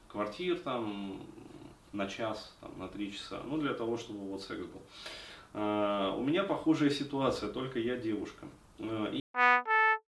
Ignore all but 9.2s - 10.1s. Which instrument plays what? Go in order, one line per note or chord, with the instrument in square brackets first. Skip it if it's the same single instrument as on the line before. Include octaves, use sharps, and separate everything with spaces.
[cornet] B3
A4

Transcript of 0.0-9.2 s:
квартир там на час, там, на три часа, ну для того, чтобы вот секс был. У меня похожая ситуация, только я девушка. И